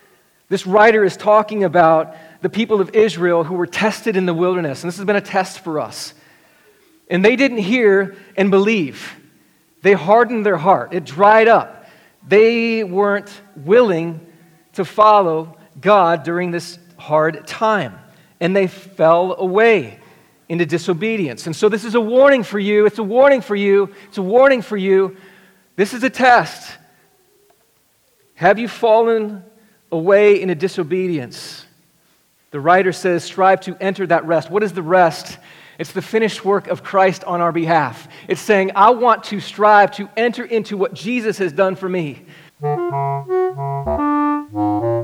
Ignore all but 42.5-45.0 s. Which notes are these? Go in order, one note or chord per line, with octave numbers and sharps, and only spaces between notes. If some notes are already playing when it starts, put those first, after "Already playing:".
D3
F4
C#3
F#4
C#3
D2
D4
G#2
A#2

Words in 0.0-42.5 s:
This writer is talking about the people of Israel who were tested in the wilderness, and this has been a test for us. And they didn't hear and believe. They hardened their heart, it dried up. They weren't willing to follow God during this hard time, and they fell away into disobedience. And so, this is a warning for you. It's a warning for you. It's a warning for you. This is a test. Have you fallen away into disobedience? The writer says, strive to enter that rest. What is the rest? It's the finished work of Christ on our behalf. It's saying, I want to strive to enter into what Jesus has done for me.